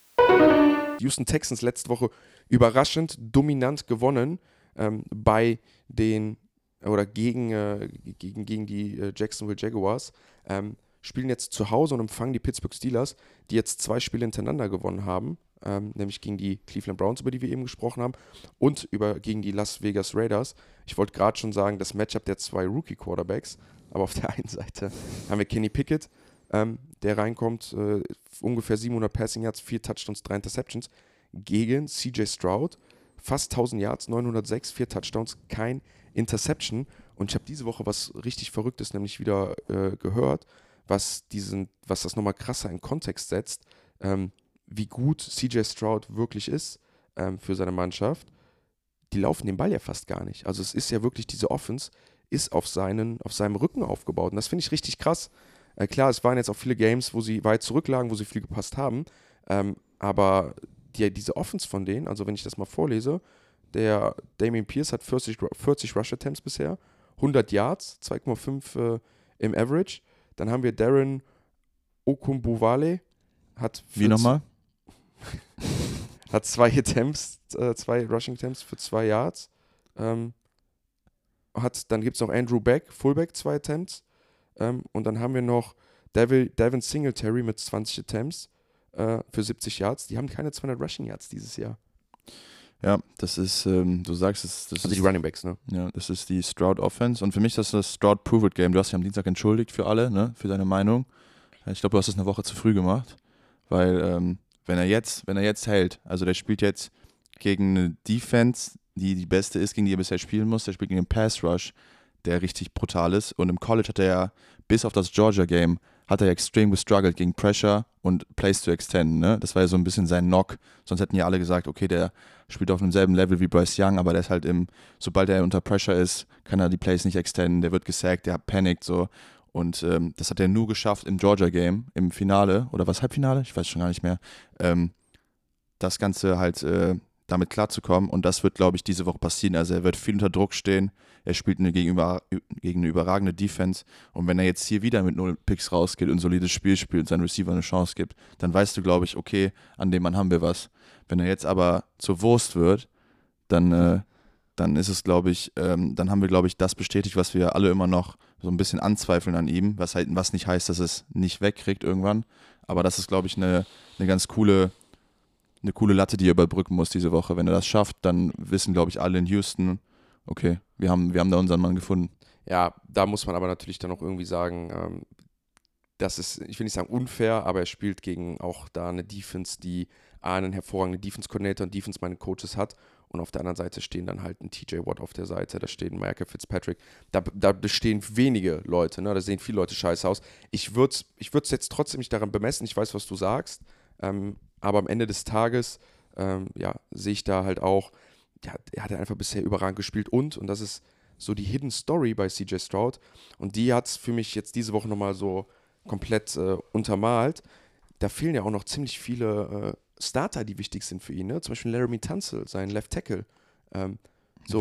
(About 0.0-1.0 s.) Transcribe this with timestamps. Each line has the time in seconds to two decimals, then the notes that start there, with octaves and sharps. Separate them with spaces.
0.18 B4
0.29 F#4
0.40 D#4
0.50 D4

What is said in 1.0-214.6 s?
Houston Texans letzte Woche überraschend dominant gewonnen ähm, bei den oder gegen, äh, gegen, gegen die äh, Jacksonville Jaguars. Ähm, spielen jetzt zu Hause und empfangen die Pittsburgh Steelers, die jetzt zwei Spiele hintereinander gewonnen haben, ähm, nämlich gegen die Cleveland Browns, über die wir eben gesprochen haben, und über, gegen die Las Vegas Raiders. Ich wollte gerade schon sagen, das Matchup der zwei Rookie-Quarterbacks, aber auf der einen Seite haben wir Kenny Pickett, ähm, der reinkommt, äh, ungefähr 700 Passing Yards, 4 Touchdowns, 3 Interceptions, gegen CJ Stroud, fast 1000 Yards, 906, 4 Touchdowns, kein Interception. Und ich habe diese Woche was richtig Verrücktes nämlich wieder äh, gehört, was, diesen, was das nochmal krasser in Kontext setzt, ähm, wie gut CJ Stroud wirklich ist ähm, für seine Mannschaft. Die laufen den Ball ja fast gar nicht. Also es ist ja wirklich, diese Offense ist auf, seinen, auf seinem Rücken aufgebaut. Und das finde ich richtig krass. Äh, klar, es waren jetzt auch viele Games, wo sie weit zurücklagen, wo sie viel gepasst haben. Ähm, aber die, diese Offense von denen, also wenn ich das mal vorlese, der Damien Pierce hat 40, 40 Rush Attempts bisher, 100 Yards, 2,5 äh, im Average. Dann haben wir Darren Okumbuwale hat Wie für nochmal? hat zwei Attempts, äh, zwei Rushing Attempts für zwei Yards. Ähm, hat, dann gibt es noch Andrew Beck, Fullback, zwei Attempts. Ähm, und dann haben wir noch Devil, Devin Singletary mit 20 Attempts äh, für 70 Yards. Die haben keine 200 Rushing Yards dieses Jahr. Ja, das ist, ähm, du sagst es, das Also ist die Running Backs, ne? Ja, das ist die Stroud Offense. Und für mich ist das das Stroud Prove It Game. Du hast dich am Dienstag entschuldigt für alle, ne, für deine Meinung. Ich glaube, du hast es eine Woche zu früh gemacht. Weil, ähm, wenn er jetzt, wenn er jetzt hält, also der spielt jetzt gegen eine Defense, die die beste ist, gegen die er bisher spielen muss. Der spielt gegen einen Pass Rush, der richtig brutal ist. Und im College hat er ja, bis auf das Georgia Game, hat er extrem gestruggelt gegen Pressure und Plays to Extend. Ne? Das war ja so ein bisschen sein Knock. Sonst hätten ja alle gesagt, okay, der spielt auf demselben Level wie Bryce Young, aber der ist halt im, sobald er unter Pressure ist, kann er die Plays nicht extenden, der wird gesackt, der panikt so. Und ähm, das hat er nur geschafft im Georgia Game, im Finale, oder was, Halbfinale? Ich weiß schon gar nicht mehr. Ähm, das Ganze halt äh, damit klarzukommen. Und das wird, glaube ich, diese Woche passieren. Also er wird viel unter Druck stehen. Er spielt eine gegenüber, gegen eine überragende Defense. Und wenn er jetzt hier wieder mit null Picks rausgeht und solides Spiel spielt und seinem Receiver eine Chance gibt, dann weißt du, glaube ich, okay, an dem Mann haben wir was. Wenn er jetzt aber zur Wurst wird, dann, äh, dann ist es, glaube ich, ähm, dann haben wir, glaube ich, das bestätigt, was wir alle immer noch so ein bisschen anzweifeln an ihm, was halt, was nicht heißt, dass es nicht wegkriegt irgendwann. Aber das ist, glaube ich, eine, eine ganz coole, eine coole Latte, die er überbrücken muss diese Woche. Wenn er das schafft, dann wissen, glaube ich, alle in Houston, okay, wir haben, wir haben da unseren Mann gefunden. Ja, da muss man aber natürlich dann auch irgendwie sagen, ähm, das ist, ich will nicht sagen unfair, aber er spielt gegen auch da eine Defense, die einen hervorragenden Defense-Coordinator und Defense-Minded Coaches hat. Und auf der anderen Seite stehen dann halt ein TJ Watt auf der Seite, da steht ein Michael Fitzpatrick. Da, da bestehen wenige Leute, ne? da sehen viele Leute scheiße aus. Ich würde es ich jetzt trotzdem nicht daran bemessen, ich weiß, was du sagst, ähm, aber am Ende des Tages, ähm, ja, sehe ich da halt auch, ja, er hat einfach bisher überragend gespielt und, und das ist so die Hidden Story bei CJ Stroud und die hat es für mich jetzt diese Woche nochmal so komplett äh, untermalt. Da fehlen ja auch noch ziemlich viele äh, Starter, die wichtig sind für ihn. Ne? Zum Beispiel Laramie Tunsil, sein Left Tackle. Ähm, so.